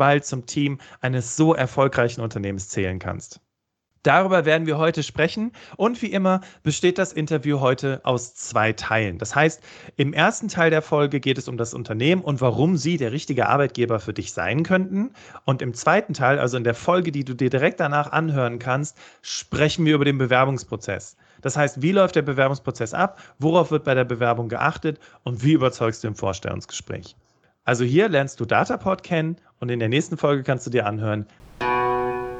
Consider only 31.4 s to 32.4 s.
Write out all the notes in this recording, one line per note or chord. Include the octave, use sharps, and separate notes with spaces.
B2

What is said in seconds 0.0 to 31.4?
bald zum Team eines so erfolgreichen Unternehmens zählen kannst? Darüber werden wir heute sprechen und wie immer besteht das Interview heute aus zwei Teilen. Das heißt, im ersten Teil der Folge geht es um das Unternehmen und warum sie der richtige Arbeitgeber für dich sein könnten. Und im zweiten Teil, also in der Folge, die du dir direkt danach anhören kannst, sprechen wir über den Bewerbungsprozess. Das heißt, wie läuft der Bewerbungsprozess ab, worauf wird bei der Bewerbung geachtet und wie überzeugst du im Vorstellungsgespräch. Also hier lernst du Dataport kennen und in der nächsten Folge kannst du dir anhören,